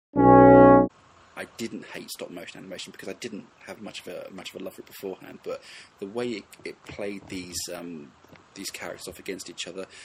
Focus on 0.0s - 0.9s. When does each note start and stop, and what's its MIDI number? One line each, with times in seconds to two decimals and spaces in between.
0.17 0.82 35
0.17 0.82 61